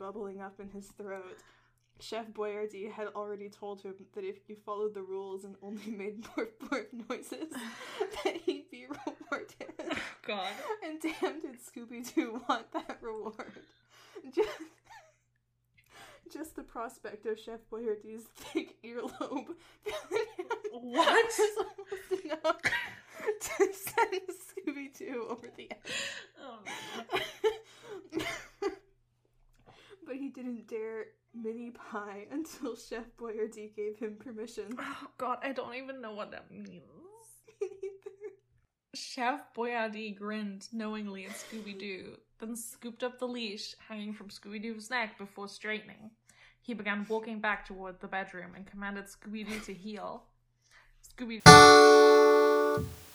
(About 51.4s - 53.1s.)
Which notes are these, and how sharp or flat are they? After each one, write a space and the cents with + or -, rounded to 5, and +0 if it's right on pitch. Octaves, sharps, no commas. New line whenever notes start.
D4 +0 F#4 +0 A4 -25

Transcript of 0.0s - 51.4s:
bubbling up in his throat. Chef Boyardee had already told him that if you followed the rules and only made borf borf noises, that he'd be rewarded. Oh, God. And damn did Scooby Doo want that reward. Just, just the prospect of Chef Boyardee's thick earlobe What? was enough to send Scooby Doo over the edge. Oh, but he didn't dare mini pie until Chef Boyardee gave him permission. oh God, I don't even know what that means. Neither. Chef Boyardee grinned knowingly at Scooby Doo, then scooped up the leash hanging from Scooby Doo's neck before straightening. He began walking back toward the bedroom and commanded Scooby Doo to heel. Scooby